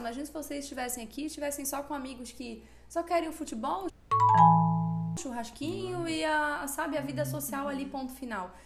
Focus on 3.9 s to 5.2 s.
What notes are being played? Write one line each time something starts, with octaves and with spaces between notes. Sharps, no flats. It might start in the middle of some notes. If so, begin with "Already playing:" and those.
A2 C#6
B5
A5
E3 G#5 B5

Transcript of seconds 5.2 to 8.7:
churrasquinho e a, sabe, a vida social ali, ponto final.